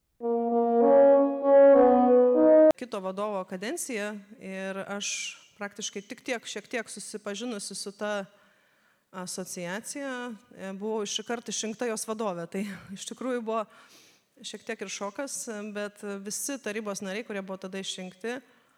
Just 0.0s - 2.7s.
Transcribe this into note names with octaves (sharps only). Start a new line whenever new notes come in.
A#3
A#3
C#4
C#4
B3
D#4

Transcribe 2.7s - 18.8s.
kito vadovo kadencija ir aš praktiškai tik tiek, šiek tiek susipažinusi su ta asociacija, e, buvau iš karto išrinkta jos vadovė. Tai iš tikrųjų buvo šiek tiek ir šokas, bet visi tarybos nariai, kurie buvo tada išrinkti,